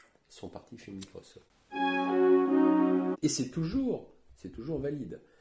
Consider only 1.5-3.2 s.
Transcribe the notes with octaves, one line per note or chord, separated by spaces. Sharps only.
F#3 C#4 G#5
F#4
F#3 C#4 D#4